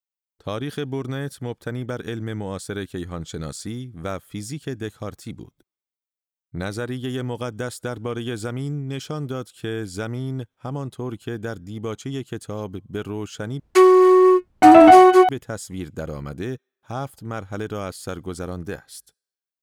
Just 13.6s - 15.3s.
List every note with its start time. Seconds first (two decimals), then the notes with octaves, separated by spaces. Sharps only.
13.75 F#4
14.62 D#4 F#5
14.72 E4 E5
14.81 D#4
14.87 F#4 F#5
15.13 F#4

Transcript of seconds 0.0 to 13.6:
تاریخ بورنت مبتنی بر علم معاصر کیهانشناسی و فیزیک دکارتی بود. نظریه مقدس درباره زمین نشان داد که زمین همانطور که در دیباچه کتاب به روشنی